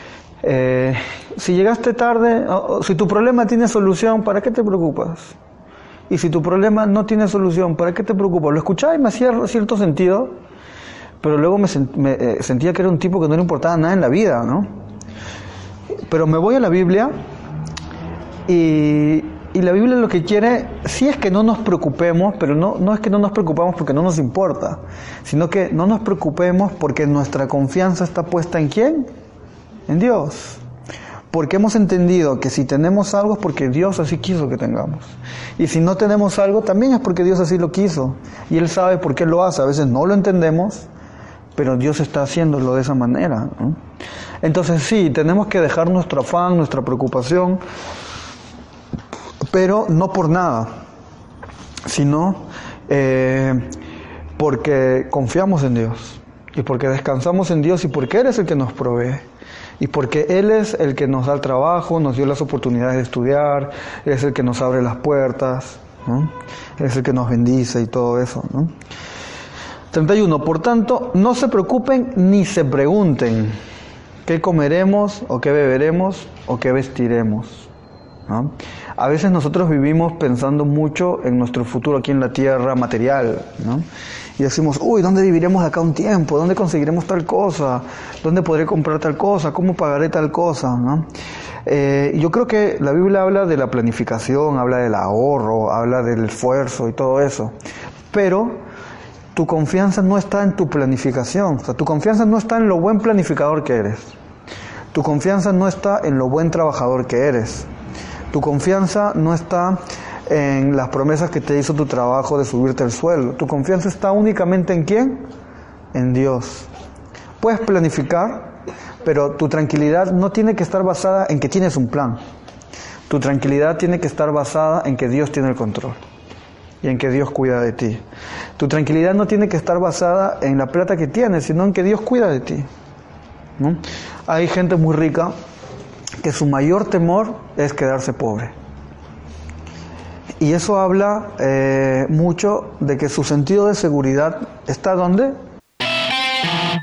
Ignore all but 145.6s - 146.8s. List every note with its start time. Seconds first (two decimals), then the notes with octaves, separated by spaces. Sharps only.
145.81 B2 E5
146.11 C5 G5
146.44 E3 F3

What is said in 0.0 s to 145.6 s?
eh, si llegaste tarde, o, si tu problema tiene solución, ¿para qué te preocupas? Y si tu problema no tiene solución, ¿para qué te preocupas? Lo escuchaba y me hacía cierto sentido, pero luego me, eh, sentía que era un tipo que no le importaba nada en la vida, ¿no? Pero me voy a la Biblia y, y la Biblia lo que quiere, sí es que no nos preocupemos, pero no, no es que no nos preocupamos porque no nos importa, sino que no nos preocupemos porque nuestra confianza está puesta en quién? En Dios. Porque hemos entendido que si tenemos algo es porque Dios así quiso que tengamos. Y si no tenemos algo también es porque Dios así lo quiso. Y Él sabe por qué lo hace. A veces no lo entendemos, pero Dios está haciéndolo de esa manera. Entonces sí, tenemos que dejar nuestro afán, nuestra preocupación pero no por nada, sino eh, porque confiamos en Dios y porque descansamos en Dios y porque Él es el que nos provee y porque Él es el que nos da el trabajo, nos dio las oportunidades de estudiar, es el que nos abre las puertas, es el que nos bendice y todo eso. 31. Por tanto, no se preocupen ni se pregunten qué comeremos o qué beberemos o qué vestiremos. ¿no? A veces nosotros vivimos pensando mucho en nuestro futuro aquí en la tierra material, ¿no? Y decimos, uy, ¿dónde viviremos acá un tiempo? ¿Dónde conseguiremos tal cosa? ¿Dónde podré comprar tal cosa? ¿Cómo pagaré tal cosa? ¿no? Eh, yo creo que la Biblia habla de la planificación, habla del ahorro, habla del esfuerzo y todo eso. Pero tu confianza no está en tu planificación, o sea, tu confianza no está en lo buen planificador que eres. Tu confianza no está en lo buen trabajador que eres. Tu confianza no está en las promesas que te hizo tu trabajo de subirte el suelo. Tu confianza está únicamente en quién? En Dios. Puedes planificar, pero tu tranquilidad no tiene que estar basada en que tienes un plan. Tu tranquilidad tiene que estar basada en que Dios tiene el control y en que Dios cuida de ti. Tu tranquilidad no tiene que estar basada en la plata que tienes, sino en que Dios cuida de ti. ¿no? Hay gente muy rica que su mayor temor es quedarse pobre. Y eso habla eh, mucho de que su sentido de seguridad está donde?